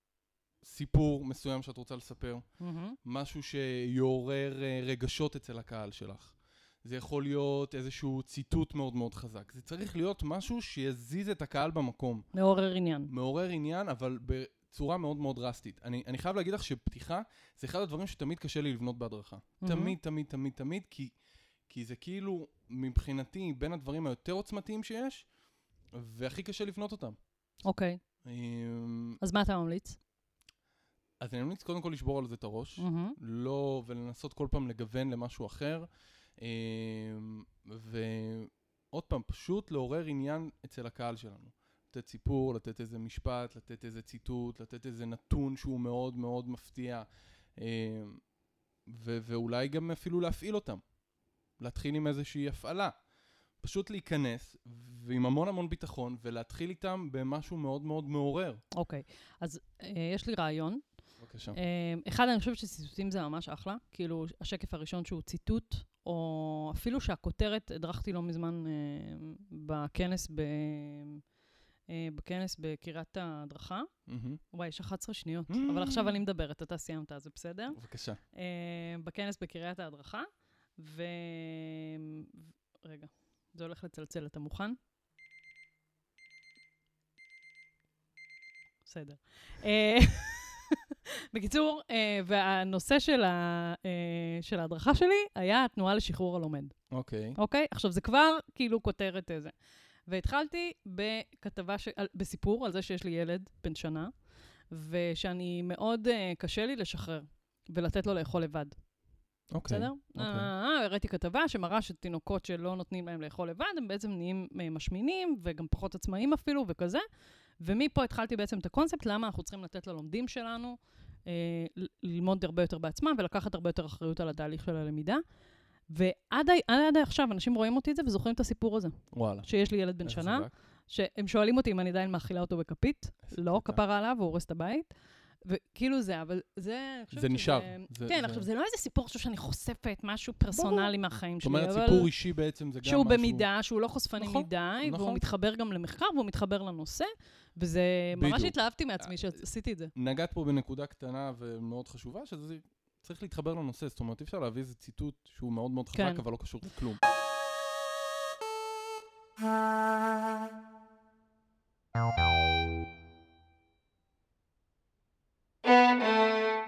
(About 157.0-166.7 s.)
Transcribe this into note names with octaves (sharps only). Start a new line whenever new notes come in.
C#5 D#5 G#5
A4
A3
A#2 F5
E2 G5
B3
A3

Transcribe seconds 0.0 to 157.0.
סיפור מסוים שאת רוצה לספר, מהמם. משהו שיעורר אה, רגשות אצל הקהל שלך. זה יכול להיות איזשהו ציטוט מאוד מאוד חזק. זה צריך להיות משהו שיזיז את הקהל במקום. מעורר עניין. מעורר עניין, אבל בצורה מאוד מאוד דרסטית. אני, אני חייב להגיד לך שפתיחה זה אחד הדברים שתמיד קשה לי לבנות בהדרכה. מהמם. תמיד, תמיד, תמיד, תמיד, כי, כי זה כאילו, מבחינתי, בין הדברים היותר עוצמתיים שיש, והכי קשה לבנות אותם. אוקיי. אמ, אז מה אתה ממליץ? אז אני ממליץ קודם כל לשבור על זה את הראש, מהמם. לא, ולנסות כל פעם לגוון למשהו אחר, ועוד פעם, פשוט לעורר עניין אצל הקהל שלנו. לתת סיפור, לתת איזה משפט, לתת איזה ציטוט, לתת איזה נתון שהוא מאוד מאוד מפתיע, אמ, ו- ואולי גם אפילו להפעיל אותם. להתחיל עם איזושהי הפעלה. פשוט להיכנס, ועם המון המון ביטחון, ולהתחיל איתם במשהו מאוד מאוד מעורר. אוקיי. אז אה, יש לי רעיון. בבקשה. אה, אחד, אני חושבת שציטוטים זה ממש אחלה. כאילו, השקף הראשון שהוא ציטוט, או אפילו שהכותרת, הדרכתי לא מזמן אה, בכנס ב... אה, בכנס בקריית ההדרכה. מהמם. וואי, יש 11 שניות, Mm. אבל עכשיו אני מדברת, אתה סיימת, אז זה בסדר. בבקשה. אה, בכנס בקריית ההדרכה, ו... רגע, זה הולך לצלצל, אתה מוכן? בסדר. בקיצור, אה, והנושא של, ה, אה, של ההדרכה שלי היה התנועה לשחרור הלומד, אוקיי. אוקיי? עכשיו, זה כבר כאילו כותרת איזה. והתחלתי בכתבה, ש... בסיפור על זה שיש לי ילד בן שנה, ושאני מאוד אה, קשה לי לשחרר ולתת לו לאכול לבד. אוקיי. בסדר? אוקיי. אה, הראיתי כתבה שמראה שתינוקות שלא נותנים להם לאכול לבד, הם בעצם נהיים משמינים, וגם פחות עצמאים אפילו, וכזה. ומפה התחלתי בעצם את הקונספט, למה אנחנו צריכים לתת ללומדים שלנו אה, ללמוד הרבה יותר בעצמם, ולקחת הרבה יותר אחריות על התהליך של הלמידה. ועד ה- עד עכשיו אנשים רואים אותי את זה וזוכרים את הסיפור הזה, וואלה. שיש לי ילד בן שנה, חזק. שהם שואלים אותי אם אני עדיין מאכילה אותו בכפית. לא. כפרה עליו, הוא הורס את הבית. וכאילו זה, אבל זה... אני חושבת זה שזה- נשאר. זה- כן, זה- עכשיו, זה לא איזה סיפור עכשיו שאני חושפת משהו פרסונלי מהחיים זאת שלי, אומרת, אבל... סיפור אישי בעצם זה גם משהו... שהוא במידה, שהוא לא חושפני נכון, מדי, נכון. והוא מתחבר גם למחקר, והוא מתחבר לנושא, וזה... ממש בדיוק. התלהבתי מעצמי שעשיתי את זה. נגעת פה בנקודה קטנה ומאוד חשובה, שזה צריך להתחבר לנושא. זאת אומרת, אי אפשר להביא איזה ציטוט שהוא מאוד מאוד חזק, כן. אבל לא קשור לכלום.